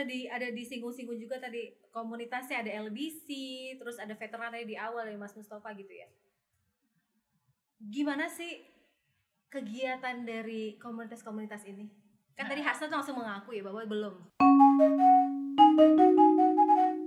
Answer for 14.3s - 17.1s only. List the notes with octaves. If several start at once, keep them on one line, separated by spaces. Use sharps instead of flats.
C#4 F#5
G#5
D#5
F#5
D#4 G#5
D#4 D#5
F#4 F#5
D#4 G#5
F#5
G#5
G#5
F#5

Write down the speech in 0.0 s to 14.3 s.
di ada disinggung-singgung juga tadi komunitasnya ada LBC, terus ada veterannya di awal ya Mas Mustafa gitu ya. Gimana sih kegiatan dari komunitas-komunitas ini? Kan tadi Hasan langsung mengaku ya bahwa belum.